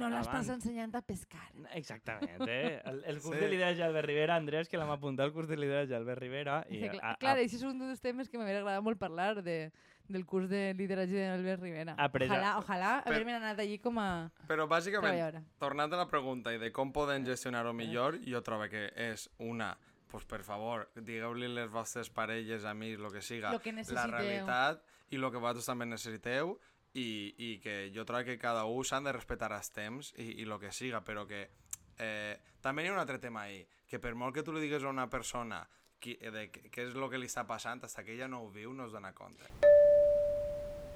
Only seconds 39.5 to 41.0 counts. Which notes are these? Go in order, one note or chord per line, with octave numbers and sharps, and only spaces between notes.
D5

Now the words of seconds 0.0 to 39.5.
No l'estàs ensenyant a pescar. Exactament, eh? El, el curs Sí. de lideratge d'Albert Rivera, Andrés, que l'hem apuntat al curs de lideratge d'Albert Rivera. I Dice, a, cla- a, Clar, això és un dels temes que m'hauria agradat molt parlar de, del curs de lideratge d'Albert Rivera. Après- Ojalà, ojalà Per- haver-me anat allí com a Però bàsicament, treballadora. tornant a la pregunta i de com poden gestionar-ho millor, jo trobo que és una pues per favor, digueu-li les vostres parelles, amics, el que siga, Lo que la realitat i el que vosaltres també necessiteu i, i que jo trobo que cada un s'han de respectar els temps i, i el que siga, però que eh, també hi ha un altre tema ahí, que per molt que tu li digues a una persona qui, de, què és el que li està passant, fins que ella no ho viu no es dona compte.